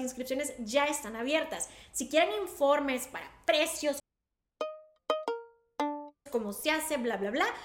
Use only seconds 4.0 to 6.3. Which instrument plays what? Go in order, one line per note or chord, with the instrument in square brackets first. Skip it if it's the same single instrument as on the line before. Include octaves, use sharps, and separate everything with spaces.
[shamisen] D#5
D#5
A#4
D4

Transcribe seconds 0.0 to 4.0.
inscripciones ya están abiertas. Si quieren informes para precios,